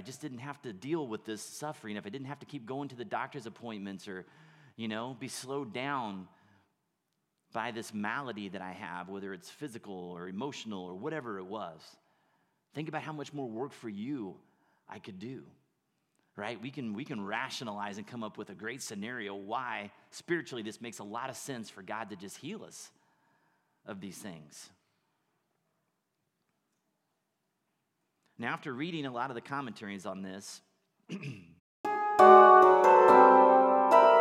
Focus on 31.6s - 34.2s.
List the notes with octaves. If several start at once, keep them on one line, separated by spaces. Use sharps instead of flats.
G#4
G#3 F#4 D5 F#5
F#3
A4 B4 C5
G3 C4 G5
A#4 E5 B5